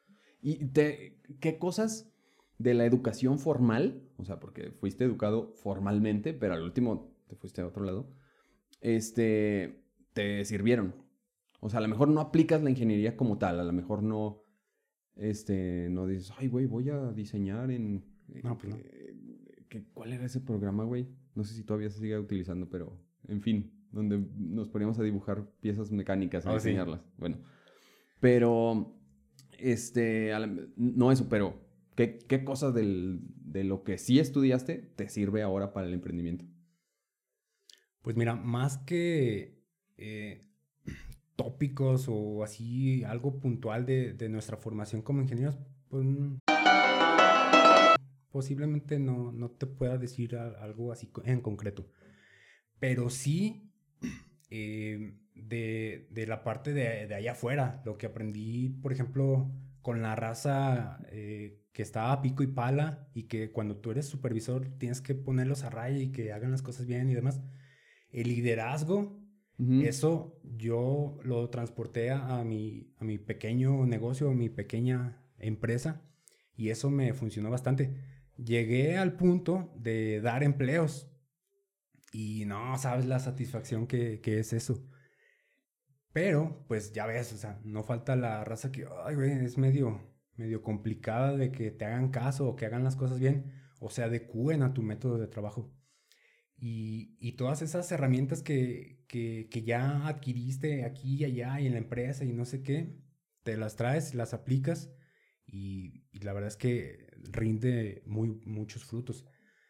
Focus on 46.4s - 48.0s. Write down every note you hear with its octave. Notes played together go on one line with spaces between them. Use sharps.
D#4 G5
G3 F#5
C4
E3
F#3 E5
C4
D#4 E5
E5
F#3
E5